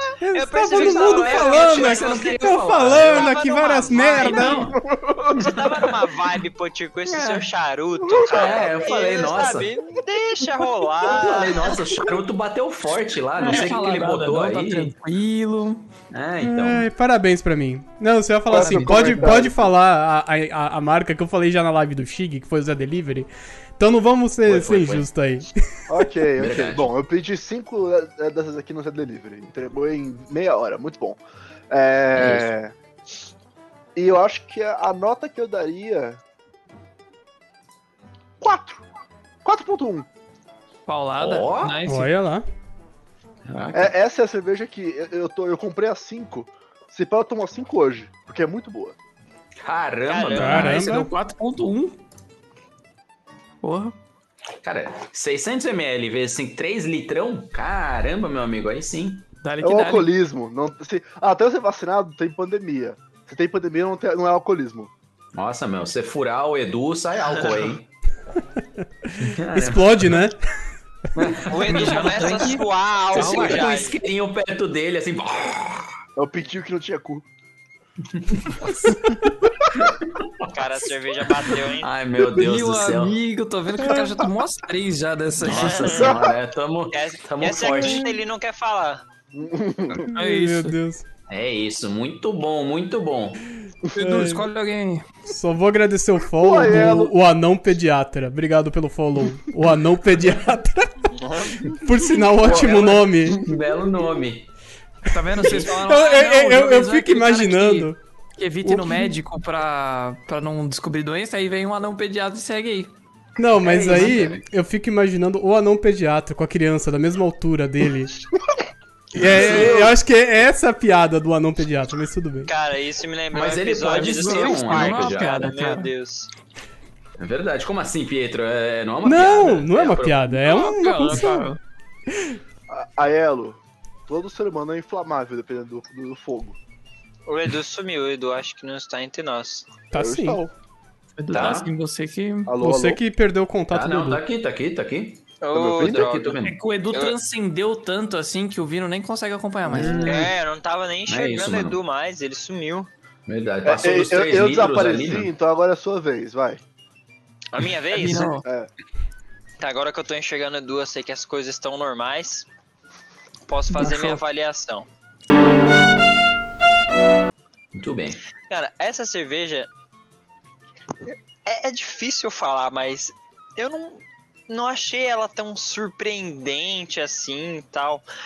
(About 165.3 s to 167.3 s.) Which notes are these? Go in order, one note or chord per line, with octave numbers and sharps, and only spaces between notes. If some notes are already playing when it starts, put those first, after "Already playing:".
Already playing: D3 G3 A#3 C#4
F#5
F5
F5
F#3 B3 D4 E5